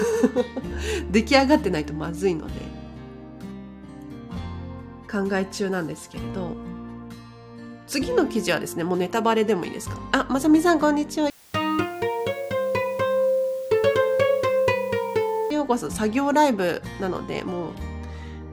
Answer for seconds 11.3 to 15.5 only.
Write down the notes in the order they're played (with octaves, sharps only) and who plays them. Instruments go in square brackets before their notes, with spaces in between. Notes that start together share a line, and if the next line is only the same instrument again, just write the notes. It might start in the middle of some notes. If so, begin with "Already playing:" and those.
[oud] D#4
F4
A#4
C#5
C5
B4
C5
A4
C#5
C5
C#5
C5
B4
A#4
A4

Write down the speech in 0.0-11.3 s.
出来上がってないとまずいので、考え中なんですけれど、次の記事はですね、もうネタバレでもいいですか？あ、まさみさんこんにちは。